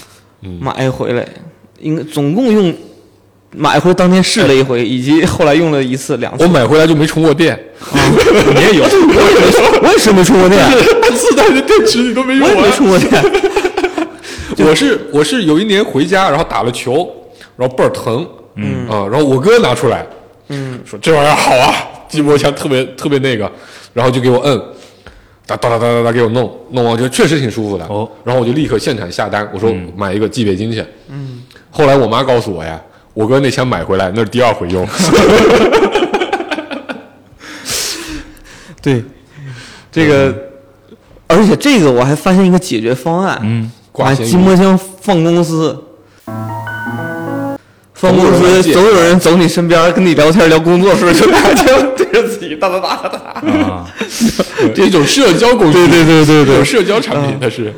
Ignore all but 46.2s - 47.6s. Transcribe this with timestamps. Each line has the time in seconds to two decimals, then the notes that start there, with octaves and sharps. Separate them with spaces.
46.27 A2
46.49 A#5
46.67 F#6
46.86 A#2
46.98 E3
47.27 C#4